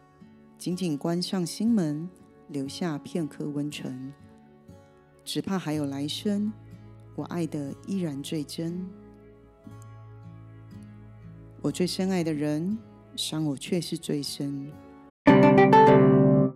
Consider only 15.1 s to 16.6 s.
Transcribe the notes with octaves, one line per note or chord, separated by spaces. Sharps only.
D2 C3 G3 D4
D4
G4
A4
D2 C3 G3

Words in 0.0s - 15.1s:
紧紧关上心门，留下片刻温存。只怕还有来生，我爱的依然最真。我最深爱的人，伤我却是最深。